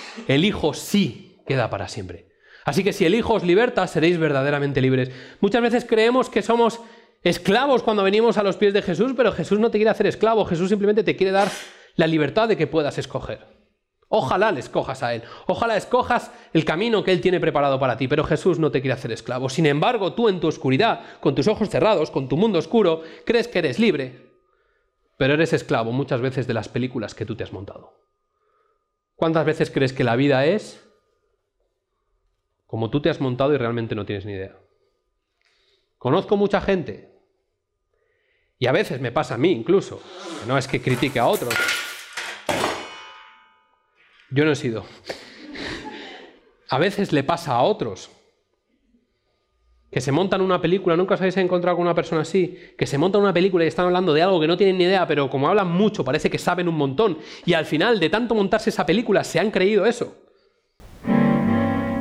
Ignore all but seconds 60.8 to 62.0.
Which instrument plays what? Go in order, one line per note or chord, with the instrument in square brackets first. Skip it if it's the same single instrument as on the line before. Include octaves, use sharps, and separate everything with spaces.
[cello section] D3 E3 G3 A#3 C4 C#4
G2 E3 A#3 C4 C#4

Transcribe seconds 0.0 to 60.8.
el Hijo sí queda para siempre. Así que si el Hijo os liberta, seréis verdaderamente libres. Muchas veces creemos que somos esclavos cuando venimos a los pies de Jesús, pero Jesús no te quiere hacer esclavo, Jesús simplemente te quiere dar la libertad de que puedas escoger. Ojalá le escojas a Él, ojalá escojas el camino que Él tiene preparado para ti, pero Jesús no te quiere hacer esclavo. Sin embargo, tú en tu oscuridad, con tus ojos cerrados, con tu mundo oscuro, crees que eres libre, pero eres esclavo muchas veces de las películas que tú te has montado. ¿Cuántas veces crees que la vida es como tú te has montado y realmente no tienes ni idea. Conozco mucha gente, y a veces me pasa a mí incluso, no es que critique a otros. Yo no he sido. A veces le pasa a otros que se montan una película, nunca os habéis encontrado con una persona así, que se montan una película y están hablando de algo que no tienen ni idea, pero como hablan mucho parece que saben un montón, y al final de tanto montarse esa película se han creído eso.